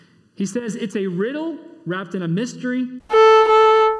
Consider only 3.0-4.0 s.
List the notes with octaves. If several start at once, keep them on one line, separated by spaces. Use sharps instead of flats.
A4
A4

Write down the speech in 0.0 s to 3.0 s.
He says it's a riddle wrapped in a mystery